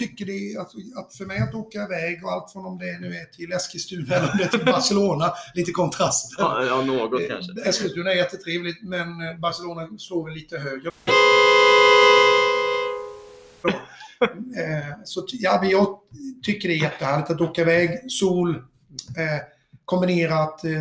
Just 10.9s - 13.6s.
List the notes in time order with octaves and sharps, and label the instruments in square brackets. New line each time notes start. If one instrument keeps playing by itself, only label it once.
[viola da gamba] G#4 B4 C5